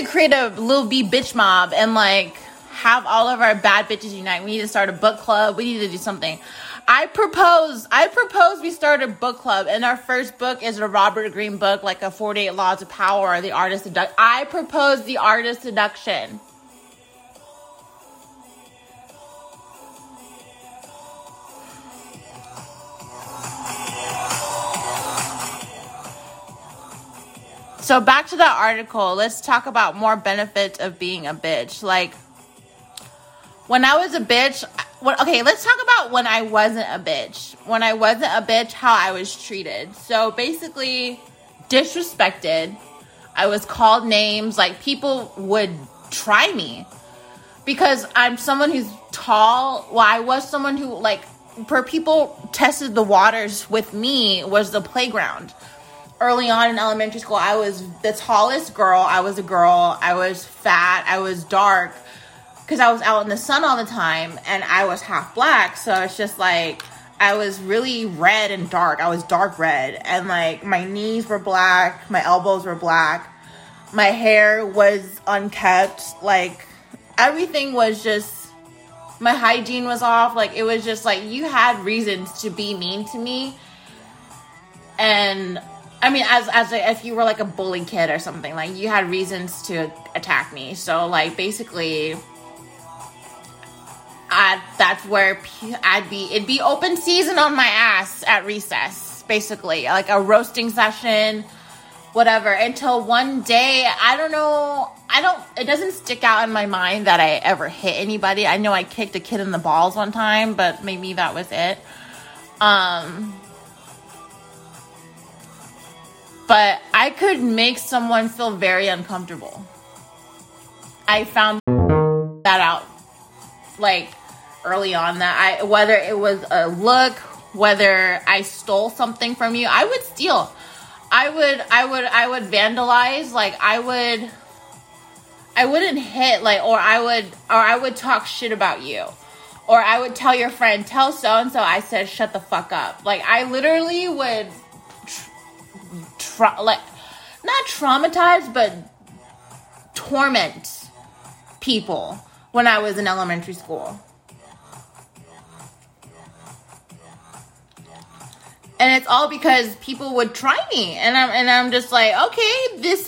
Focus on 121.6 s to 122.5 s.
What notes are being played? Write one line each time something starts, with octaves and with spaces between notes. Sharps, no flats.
B2
F2
D#3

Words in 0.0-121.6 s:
to create a little B bitch mob and like have all of our bad bitches unite. We need to start a book club. We need to do something. I propose, I propose we start a book club, and our first book is a Robert Greene book, like a 48 Laws of Power or the Art of Seduction. I propose the Art of Seduction. So back to that article, let's talk about more benefits of being a bitch. Like when I was a bitch, when, okay, let's talk about when I wasn't a bitch. When I wasn't a bitch, how I was treated. So basically, disrespected. I was called names. Like people would try me because I'm someone who's tall. Well, I was someone who like for people tested the waters with me was the playground early on in elementary school, I was the tallest girl. I was a girl. I was fat. I was dark because I was out in the sun all the time and I was half black. So it's just like I was really red and dark. I was dark red and like my knees were black, my elbows were black, my hair was unkept. Like everything was just my hygiene was off. Like it was just like you had reasons to be mean to me. And I mean, as as a, if you were like a bully kid or something, like you had reasons to attack me. So like basically, I that's where I'd be. It'd be open season on my ass at recess, basically, like a roasting session, whatever. Until one day, I don't know. I don't. It doesn't stick out in my mind that I ever hit anybody. I know I kicked a kid in the balls one time, but maybe that was it. Um but I could make someone feel very uncomfortable. I found